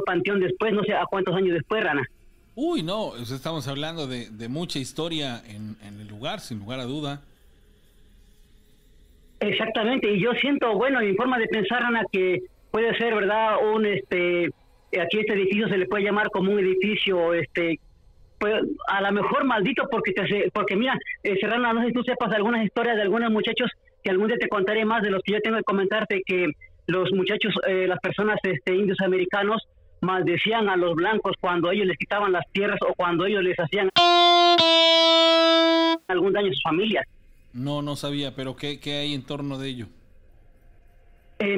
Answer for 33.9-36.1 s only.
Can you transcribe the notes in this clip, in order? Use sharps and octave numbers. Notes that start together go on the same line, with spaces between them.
F4
E4